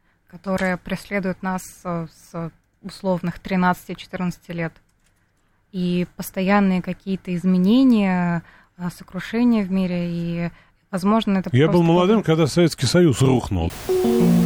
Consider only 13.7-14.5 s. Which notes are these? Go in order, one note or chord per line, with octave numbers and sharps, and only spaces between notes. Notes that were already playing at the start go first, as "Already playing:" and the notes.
F#4
A#3
F3